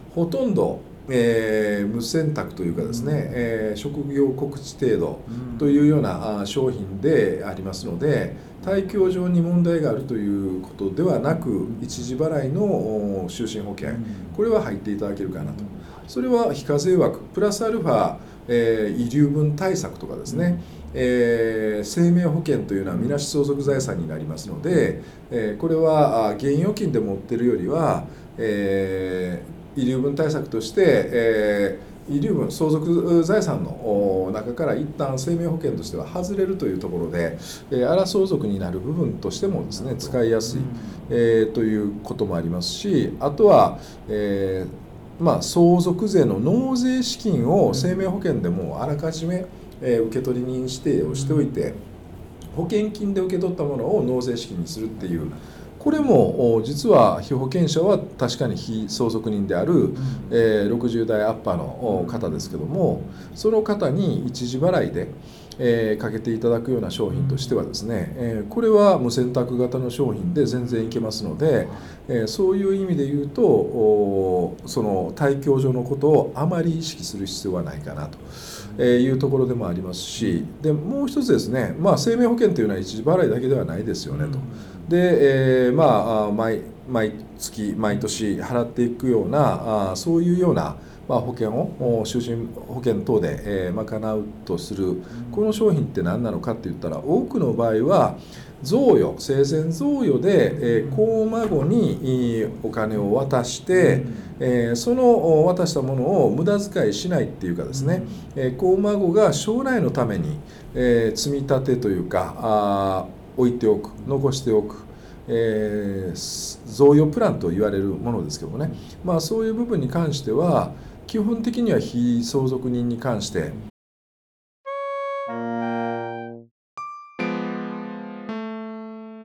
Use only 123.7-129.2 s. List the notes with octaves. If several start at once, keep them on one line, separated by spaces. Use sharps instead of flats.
C#5
A#2 A#3
G5
D6
F3 G#3 B3 D7
A3